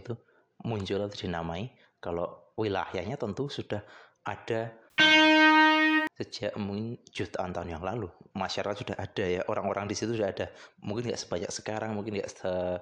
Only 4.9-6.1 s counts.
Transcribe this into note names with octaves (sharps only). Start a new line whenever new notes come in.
D#4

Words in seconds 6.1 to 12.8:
sejak mungkin jutaan tahun yang lalu. Masyarakat sudah ada ya, orang-orang di situ sudah ada. Mungkin nggak sebanyak sekarang, mungkin nggak